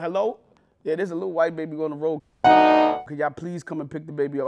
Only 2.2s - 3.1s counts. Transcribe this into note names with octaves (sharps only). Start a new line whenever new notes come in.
D2 B2 D#4 F#5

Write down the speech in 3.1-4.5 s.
Could y'all please come and pick the baby up?